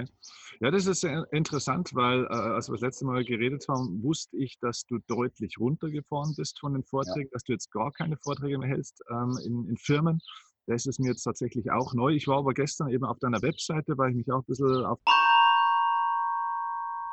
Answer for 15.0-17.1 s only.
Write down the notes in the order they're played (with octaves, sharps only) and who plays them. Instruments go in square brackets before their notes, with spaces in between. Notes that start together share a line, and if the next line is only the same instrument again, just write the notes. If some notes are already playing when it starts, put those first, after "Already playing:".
[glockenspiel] A#5 B5 C#6 G6